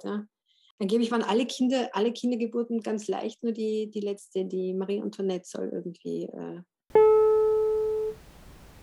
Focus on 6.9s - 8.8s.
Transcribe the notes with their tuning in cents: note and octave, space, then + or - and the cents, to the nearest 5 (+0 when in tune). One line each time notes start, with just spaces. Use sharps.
A4 -30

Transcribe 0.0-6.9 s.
Ja? Angeblich waren alle Kinder, alle Kindergeburten ganz leicht, nur die, die letzte, die Marie Antoinette soll irgendwie äh,